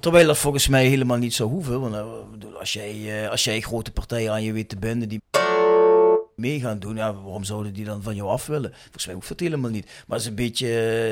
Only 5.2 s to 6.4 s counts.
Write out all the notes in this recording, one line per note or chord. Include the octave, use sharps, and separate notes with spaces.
F3 F#3 A3 D5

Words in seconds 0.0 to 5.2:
Terwijl dat volgens mij helemaal niet zou hoeven. Want uh, als, jij, uh, als jij grote partijen aan je weet te binden die